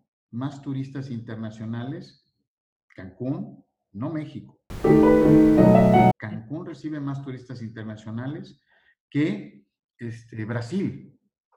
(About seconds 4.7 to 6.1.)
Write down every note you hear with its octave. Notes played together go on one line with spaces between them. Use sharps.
D#3 A3 G4
B4
D#3 A3
B2 F#3 A3 D#5
E5
B2 F#3 F#5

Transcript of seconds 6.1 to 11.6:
Cancún recibe más turistas internacionales que este, Brasil,